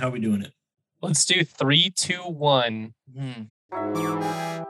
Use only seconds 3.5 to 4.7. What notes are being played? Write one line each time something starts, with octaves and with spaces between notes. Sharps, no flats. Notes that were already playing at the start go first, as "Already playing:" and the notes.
G#2 F#3 E4 E5
E3 C#6 D6
G3 G4 G#4